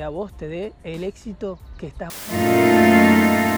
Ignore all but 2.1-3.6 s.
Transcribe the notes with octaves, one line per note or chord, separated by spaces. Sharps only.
F#2 A#2 A3 D#4 F4 A4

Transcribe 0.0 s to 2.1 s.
a vos te dé el éxito que estás